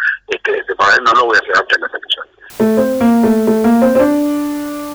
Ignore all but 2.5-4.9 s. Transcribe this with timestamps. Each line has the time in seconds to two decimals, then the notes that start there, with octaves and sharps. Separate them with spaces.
2.60 A3
2.77 C4
3.01 A#3
3.23 A3
3.47 A3
3.64 A#3
3.82 C4
3.95 C4
3.99 D4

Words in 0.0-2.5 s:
Este, este por no lo voy a hacer antes de las elecciones.